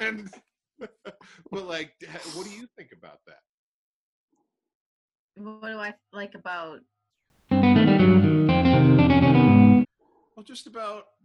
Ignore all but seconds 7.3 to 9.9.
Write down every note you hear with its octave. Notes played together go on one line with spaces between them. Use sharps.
G2 C4
B3
D#3 A3
G3
G2 F#3
D#3
F2 C4
C4
C3 D#3
F2 D4
C#4
C3 D#3 C#4
B3
G#2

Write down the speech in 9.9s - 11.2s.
Well, just about